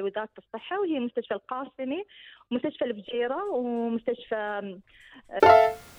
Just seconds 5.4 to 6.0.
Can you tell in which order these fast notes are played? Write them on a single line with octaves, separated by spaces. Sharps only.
A4 F5 E5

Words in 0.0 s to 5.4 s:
لوزارة الصحة وهي مستشفى القاسمي ومستشفى الفجيرة ومستشفى